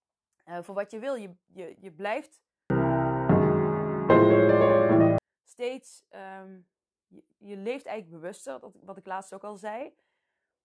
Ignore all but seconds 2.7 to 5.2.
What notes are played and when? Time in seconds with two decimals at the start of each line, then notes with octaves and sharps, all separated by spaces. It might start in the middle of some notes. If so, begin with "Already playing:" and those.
Already playing: C2 C3 E3 A#4
3.29 F#2 D#3 G#3
4.09 A2 F3 G#3 C5
4.30 C#5
4.49 D5
4.61 C#5
4.69 D5
4.89 A2 E3 G3
5.00 D#5